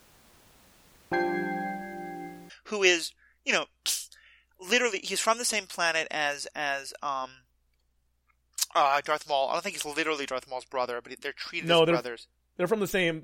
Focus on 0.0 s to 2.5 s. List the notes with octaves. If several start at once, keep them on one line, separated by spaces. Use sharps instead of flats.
F3 G3 D4 G5 G#6 C7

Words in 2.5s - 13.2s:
who is, you know, literally, he's from the same planet as, as, um, uh, Darth Maul. I don't think he's literally Darth Maul's brother, but they're treated No, as they're- brothers. They're from the same.